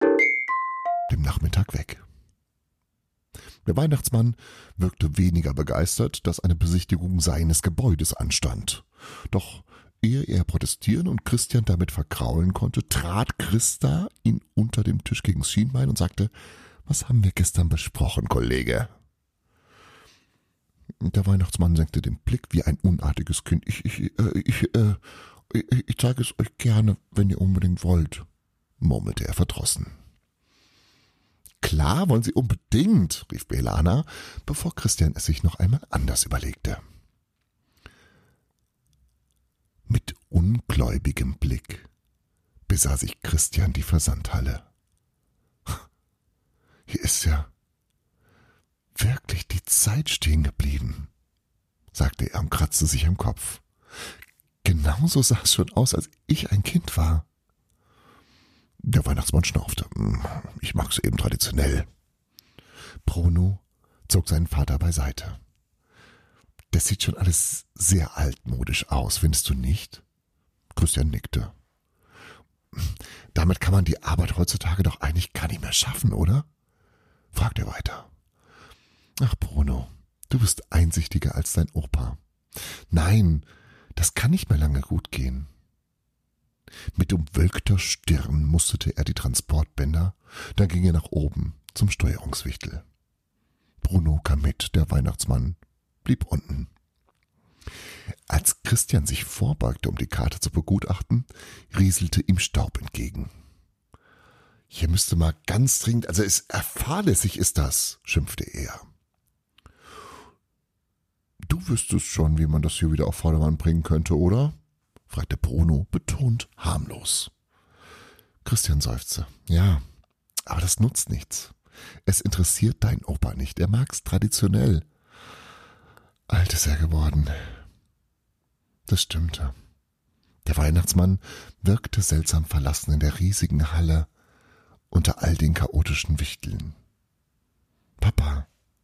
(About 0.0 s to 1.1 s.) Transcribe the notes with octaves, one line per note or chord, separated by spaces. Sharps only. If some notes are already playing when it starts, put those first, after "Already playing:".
D4 E4 G4 A4 A#4 C#5
C7 C#7
C6 B6
F5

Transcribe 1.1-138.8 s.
dem Nachmittag weg. Der Weihnachtsmann wirkte weniger begeistert, dass eine Besichtigung seines Gebäudes anstand. Doch ehe er protestieren und Christian damit verkraulen konnte, trat Christa ihn unter dem Tisch gegen Schienbein und sagte, was haben wir gestern besprochen, Kollege? Der Weihnachtsmann senkte den Blick wie ein unartiges Kind. Ich, ich, äh, ich, äh, ich, ich zeige es euch gerne, wenn ihr unbedingt wollt, murmelte er verdrossen. Klar, wollen Sie unbedingt, rief Belana, bevor Christian es sich noch einmal anders überlegte. Mit ungläubigem Blick besah sich Christian die Versandhalle. Hier ist ja wirklich die Zeit stehen geblieben, sagte er und kratzte sich am Kopf. Genauso sah es schon aus, als ich ein Kind war. Der Weihnachtsmann schnaufte. Hm, ich mag's eben traditionell. Bruno zog seinen Vater beiseite. Das sieht schon alles sehr altmodisch aus, findest du nicht? Christian nickte. Damit kann man die Arbeit heutzutage doch eigentlich gar nicht mehr schaffen, oder? fragte er weiter. Ach, Bruno, du bist einsichtiger als dein Opa. Nein, das kann nicht mehr lange gut gehen. Mit umwölkter Stirn musterte er die Transportbänder, dann ging er nach oben zum Steuerungswichtel. Bruno kam mit, der Weihnachtsmann blieb unten. Als Christian sich vorbeugte, um die Karte zu begutachten, rieselte ihm Staub entgegen. Hier müsste mal ganz dringend, also es erfahrlässig ist das, schimpfte er. Du wüsstest schon, wie man das hier wieder auf Vordermann bringen könnte, oder? fragte Bruno betont harmlos. Christian seufzte. Ja, aber das nutzt nichts. Es interessiert dein Opa nicht. Er mag's traditionell. Alt ist er geworden. Das stimmte. Der Weihnachtsmann wirkte seltsam verlassen in der riesigen Halle unter all den chaotischen Wichteln. Papa,